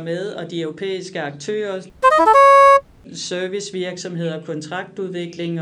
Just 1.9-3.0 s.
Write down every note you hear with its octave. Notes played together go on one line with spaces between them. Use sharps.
C5
D#5
E4
A4
C#5